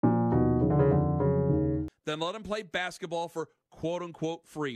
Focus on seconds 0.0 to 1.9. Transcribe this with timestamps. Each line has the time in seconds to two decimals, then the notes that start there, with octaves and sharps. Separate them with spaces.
0.03 A#2 F3
0.32 D#2 B2
0.61 C#3 F3
0.70 D3
0.79 C#3
0.91 F2 D3
1.20 C#3 F#3
1.49 D#2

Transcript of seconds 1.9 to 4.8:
then let him play basketball for quote unquote free.